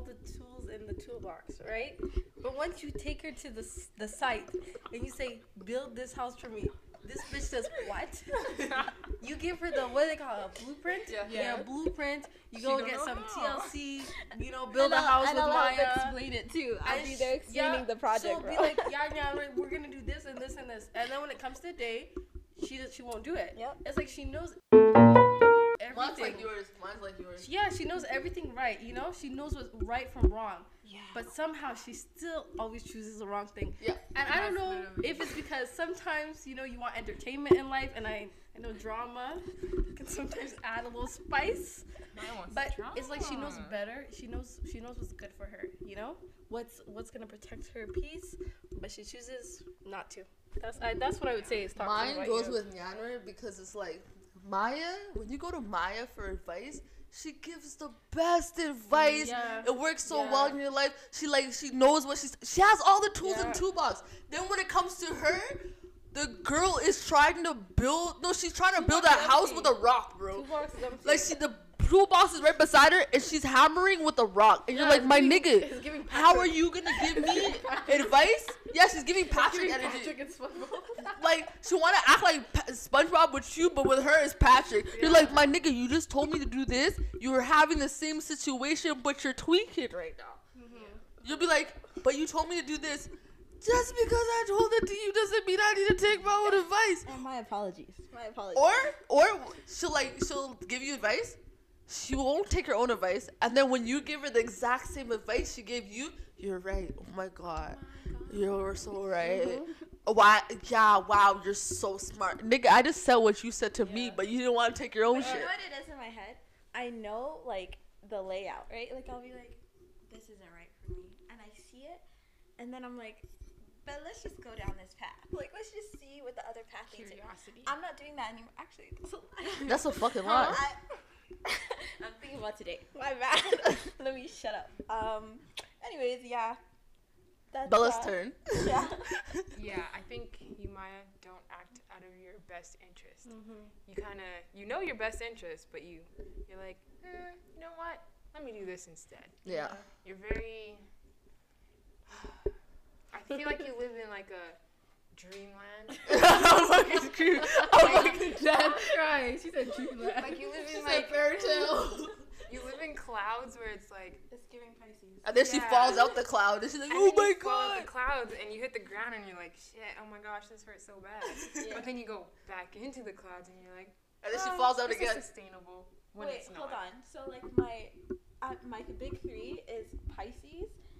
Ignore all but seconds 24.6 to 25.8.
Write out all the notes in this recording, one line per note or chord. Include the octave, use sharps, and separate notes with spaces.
A3
A#2
B4
A#4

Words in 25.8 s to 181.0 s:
everything. Mine's like yours. Mine's like yours. Yeah, she knows everything right. You know, she knows what's right from wrong. yeah. But somehow she still always chooses the wrong thing. Yeah. And I don't know if it's because sometimes you know you want entertainment in life, and I I know drama can sometimes add a little spice. I want But some it's like she knows better. She knows she knows what's good for her. You know what's what's gonna protect her peace, but she chooses not to. That's I, that's what I would say is toxic. Mine goes with Nyanra because it's like Maya. When you go to Maya for advice, she gives the best advice. Yeah. It works so Yeah. well in your life. She like she knows what she's. She has all the tools in Yeah. the toolbox. Then when it comes to her, the girl is trying to build. No, she's trying to build a house with a rock, bro. Like she the toolbox is right beside her and she's hammering with a rock. And Yeah, you're like, my giving- nigga, how are you gonna give me advice? Yeah, she's giving Patrick Giving energy. Patrick and SpongeBob. Like she want to act like Pa- SpongeBob with you, but with her is Patrick. You're like, my nigga, you just told me to do this. You were having the same situation, but you're tweaking right now. Mm-hmm. You'll be like, but you told me to do this. Just because I told it to you doesn't mean I need to take my own advice. And my apologies. My apologies. Or, or she'll like she'll give you advice, she won't take her own advice, and then when you give her the exact same advice she gave you, you're right. Oh my god, you're so right. Why? Yeah, wow, you're so smart, nigga. I just said what you said to me, but you didn't want to take your own You shit. You know what it is in my head? I know like the layout, right? Like I'll be like, this isn't right for me, and I see it, and then I'm like, but let's just go down this path. Like let's just see what the other path leads. Curiosity. I'm not doing that anymore. Actually, that's a lie. That's a fucking lie. I, I'm thinking about today. My bad. Let me shut up. Um. Anyways, yeah. That's, Bella's uh, turn. Yeah. Yeah, I think you Maya don't act out of your best interest. Mm-hmm. You kind of you know your best interest, but you you're like, eh, you know what? Let me do this instead. Yeah. You're very. I feel like you live in like a dreamland. I'm fucking screwed. I'm fucking dead. Right. She said dreamland. Like you live in said like fairy tale. you live in clouds where it's like. It's giving Pisces. And then she falls out the cloud, and she's like, and "Oh then my you fall out god." The clouds and you hit the ground and you're like, shit, oh my gosh, this hurts so bad. Yeah. But then you go back into the clouds and you're like, And then she "Oh, falls out this again. Is sustainable. When Wait, it's not. hold on. So like my uh, my big three is Pisces,